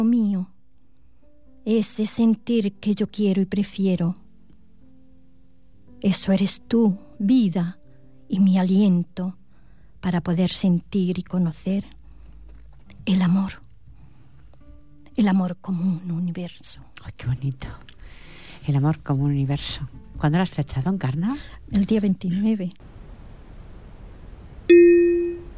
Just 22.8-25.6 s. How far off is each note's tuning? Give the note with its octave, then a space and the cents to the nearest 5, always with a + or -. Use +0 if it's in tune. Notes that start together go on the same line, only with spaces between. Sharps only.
F4 -15